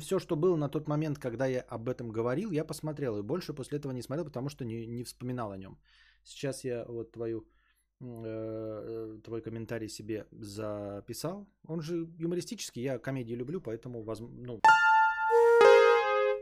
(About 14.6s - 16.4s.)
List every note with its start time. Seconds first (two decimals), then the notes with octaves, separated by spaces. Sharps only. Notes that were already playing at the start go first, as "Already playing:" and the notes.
14.64 A5 F6
15.31 A#4
15.61 G#4 C5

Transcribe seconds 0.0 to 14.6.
все, что было на тот момент, когда я об этом говорил, я посмотрел. И больше после этого не смотрел, потому что не, не вспоминал о нем. Сейчас я вот твою, э, твой комментарий себе записал. Он же юмористический, я комедии люблю, поэтому воз, ну,